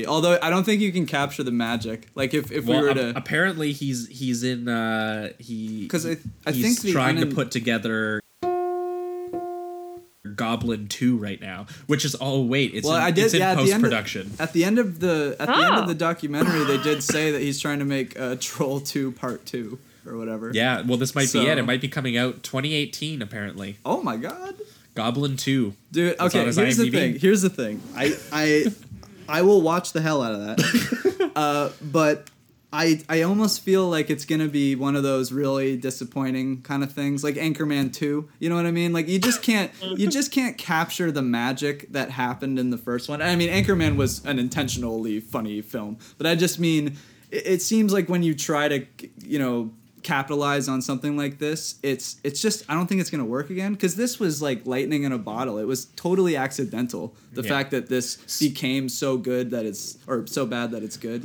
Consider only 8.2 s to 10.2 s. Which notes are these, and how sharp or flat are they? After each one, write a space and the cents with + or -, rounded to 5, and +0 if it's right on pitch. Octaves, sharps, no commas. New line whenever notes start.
F4 +35
F4 +15